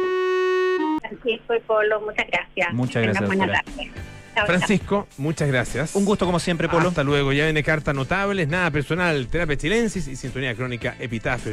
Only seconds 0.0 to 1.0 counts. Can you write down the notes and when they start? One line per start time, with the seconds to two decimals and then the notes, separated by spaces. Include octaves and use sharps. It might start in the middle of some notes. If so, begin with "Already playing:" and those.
Already playing: F#4
0.79 D#4